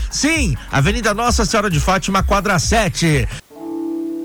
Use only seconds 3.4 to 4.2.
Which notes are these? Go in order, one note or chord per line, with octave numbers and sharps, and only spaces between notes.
D3
E3
G2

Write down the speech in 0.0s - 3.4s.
Sim, Avenida Nossa Senhora de Fátima, quadra 7.